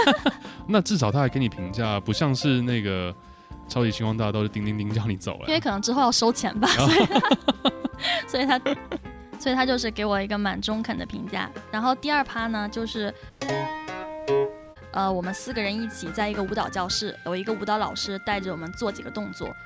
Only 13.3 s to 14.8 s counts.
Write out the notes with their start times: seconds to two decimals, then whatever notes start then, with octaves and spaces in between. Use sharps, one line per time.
13.41 C#4
13.49 C#3 D#4
13.88 F#3
14.28 C#3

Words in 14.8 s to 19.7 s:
呃，我们四个人一起在一个舞蹈教室，有一个舞蹈老师带着我们做几个动作。